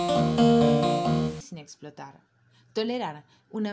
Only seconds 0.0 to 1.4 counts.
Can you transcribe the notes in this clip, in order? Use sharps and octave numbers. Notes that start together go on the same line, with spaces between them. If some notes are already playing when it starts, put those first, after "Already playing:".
Already playing: F3
D4
D#2
D#2 A#3
D3
F3
D#2